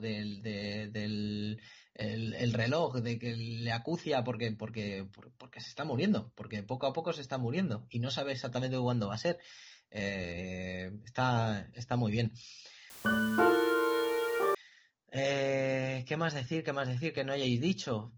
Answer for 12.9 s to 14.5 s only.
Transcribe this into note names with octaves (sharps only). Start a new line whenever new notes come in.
A2 D5 F#6
E4 F4 A4 A#4 A5
G4 D5